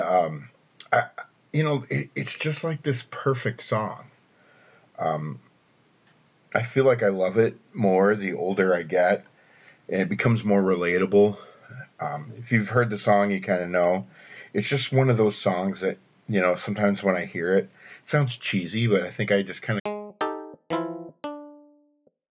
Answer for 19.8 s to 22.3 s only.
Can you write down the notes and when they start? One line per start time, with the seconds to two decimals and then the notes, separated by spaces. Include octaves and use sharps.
19.86 G#3
20.21 D#4 G4 A4
20.70 E3 F3 E4 F4
21.24 D4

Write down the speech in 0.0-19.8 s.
um, I, you know, it, it's just like this perfect song. Um, I feel like I love it more the older I get, and it becomes more relatable. Um, if you've heard the song, you kind of know. It's just one of those songs that you know sometimes when I hear it, it sounds cheesy, but I think I just kind